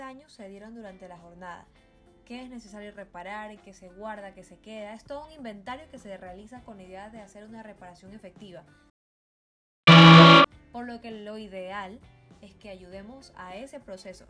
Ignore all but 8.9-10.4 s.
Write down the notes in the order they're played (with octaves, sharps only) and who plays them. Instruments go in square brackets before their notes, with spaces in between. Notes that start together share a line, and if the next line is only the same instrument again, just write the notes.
[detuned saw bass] E3 [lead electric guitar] C#4 D5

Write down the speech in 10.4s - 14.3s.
por lo que lo ideal es que ayudemos a ese proceso,